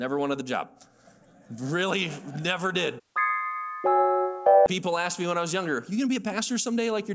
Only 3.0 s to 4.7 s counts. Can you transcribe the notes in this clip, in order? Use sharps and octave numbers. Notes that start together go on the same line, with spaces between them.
C6 D#6 G#6 A6 C7 C#7
F#4 C#5 G#5 E6
B4 D5 E5 G5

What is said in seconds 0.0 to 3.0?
Never wanted the job. Really, never did.